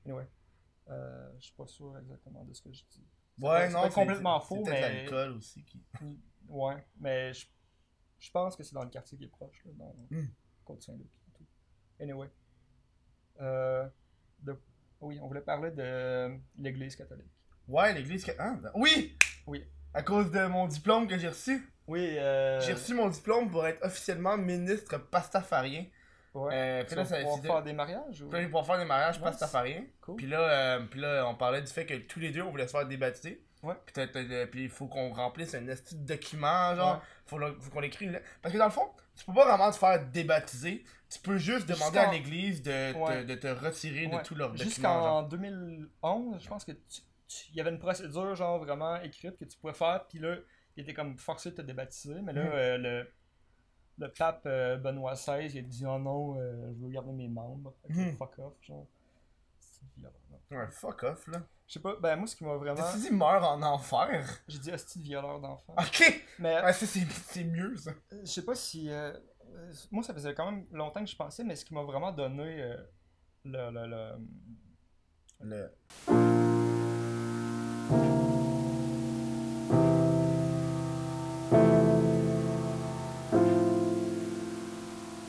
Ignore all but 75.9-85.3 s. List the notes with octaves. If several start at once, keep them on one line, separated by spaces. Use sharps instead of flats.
A#2 F3 A#3 D4 F4
D2 C3 E3 A#3
E2 C3 E3
E2 C3 F3 A3 E4
A2 F3 C4 F4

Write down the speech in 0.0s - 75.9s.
Anyway, euh, je suis pas sûr exactement de ce que je dis. C'est pas- Ouais, non, pas c'est- complètement faux, c'est mais. l'alcool aussi qui. Ouais, mais je, je pense que c'est dans le quartier qui est proche, là, dans Hmm. Côte-Saint-Luc et tout. Anyway. Euh, de Oui, on voulait parler de l'église catholique. Ouais, l'église. ca- Ah, ben- oui! Oui. À cause de mon diplôme que j'ai reçu. Oui, euh... J'ai reçu mon diplôme pour être officiellement ministre pastafarien. Ouais. Euh, puis là, ça c'est- faire des mariages ou... Puis là, pour faire des mariages Ouais, pastafariens. Cool. Puis là, euh, puis là, on parlait du fait que tous les deux, on voulait se faire débaptiser. Ouais. Puis il faut qu'on remplisse un de document, genre. Ouais. Faut, qu'on lettre. Parce que dans le fond, tu peux pas vraiment te faire débaptiser. Tu peux juste demander à l'église de, Ouais. te- de te retirer de tout leur. Jusqu'en genre. 2011, je pense que il y avait une procédure genre vraiment écrite que tu pouvais faire, puis là, il était comme forcé de te débaptiser, mais là, Mhm. euh, le, le pape euh, Benoît XVI, il a dit oh non, euh, je veux garder mes membres, Fait que Mhm. fuck off, genre. C'est violent. Ouais, fuck off, là. Je sais pas, ben moi, ce qui m'a vraiment. T'as dit meurt en enfer? J'ai dit hostie de violeur d'enfant. Ok! Mais Ouais, ça, c'est mieux, ça. euh, je sais pas si. euh, euh, moi, ça faisait quand même longtemps que je pensais, mais ce qui m'a vraiment donné euh, le, le, le, Le,